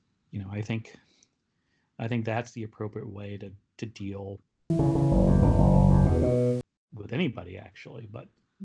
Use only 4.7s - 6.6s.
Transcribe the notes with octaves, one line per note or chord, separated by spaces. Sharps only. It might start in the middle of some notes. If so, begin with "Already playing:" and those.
Already playing: E3
C#3
C#3
F#1
E2
F#1
F#1
F#1
E2
B2
B2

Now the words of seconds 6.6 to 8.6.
with anybody actually, but